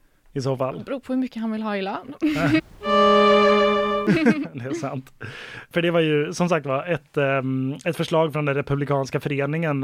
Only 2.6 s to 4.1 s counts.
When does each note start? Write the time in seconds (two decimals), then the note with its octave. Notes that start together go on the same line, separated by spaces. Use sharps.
2.85 G#3 D5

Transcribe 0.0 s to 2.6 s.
I så fall. Det beror på hur mycket han vill ha i lön.